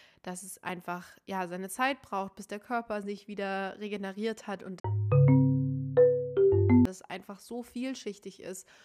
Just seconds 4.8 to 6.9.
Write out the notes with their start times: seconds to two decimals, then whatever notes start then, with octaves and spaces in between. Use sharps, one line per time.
4.84 G#2
5.12 C#3
5.28 C4
5.97 B4
6.37 G4
6.52 G2
6.70 B3